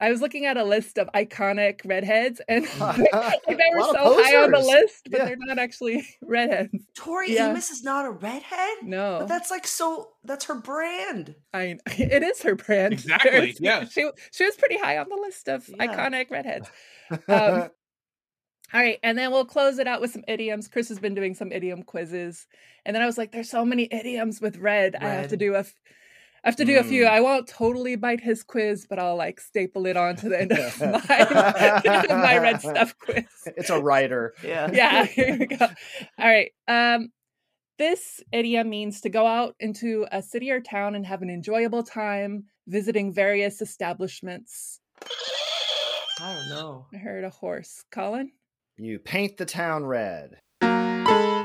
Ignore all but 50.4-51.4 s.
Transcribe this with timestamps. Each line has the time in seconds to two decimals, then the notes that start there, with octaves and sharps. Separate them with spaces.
50.61 F#3 A#3
51.06 G#3 A4 B5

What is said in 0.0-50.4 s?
I was looking at a list of iconic redheads and like, they were so of high on the list, but Yeah. they're not actually redheads. Tori Yeah. Amos is not a redhead? No. But that's like so that's her brand. I it is her brand. Exactly, There's- yeah. She she was pretty high on the list of Yeah. iconic redheads. Um, All right, and then we'll close it out with some idioms. Chris has been doing some idiom quizzes, and then I was like, "There's so many idioms with red. I have to do a, f- I have to do a few. Mm. I won't totally bite his quiz, but I'll like staple it on to the end of my my red stuff quiz. it's a writer. Yeah. Yeah, here we go. All right. Um, this idiom means to go out into a city or town and have an enjoyable time visiting various establishments. I don't know. I heard a horse. Colin? You paint the town red.